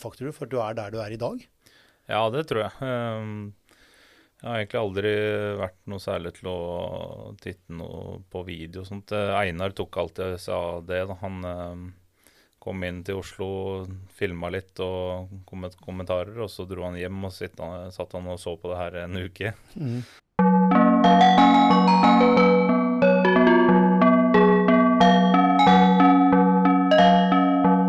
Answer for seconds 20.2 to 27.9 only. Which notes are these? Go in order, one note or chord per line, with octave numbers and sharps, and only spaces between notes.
F#3
A#3 C#4
F#3 F5
F#5
A#3 C#4 G#5
G#5
F#3 C#6
A#5
A#3 C#4 G#5
B4
F#3 B4
B3
F#3 C#5
F#4
B3
F4
F#3
B3
F#3 G#4
B3
F#3 F5
C#4
G#5
F#3 F#5
C#4
F#3
C#4
D#5
F#3 F5
C#4
F#3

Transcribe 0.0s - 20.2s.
faktor for at du er der du er i dag? Ja, det tror jeg. Ehm, jeg har egentlig aldri vært noe særlig til å titte noe på video og sånt. Eh, Einar tok alltid seg det. Da. Han, kom inn til Oslo, filma litt og kom med kommentarer. Og så dro han hjem og sitt, satt han og så på det her en uke. Mm.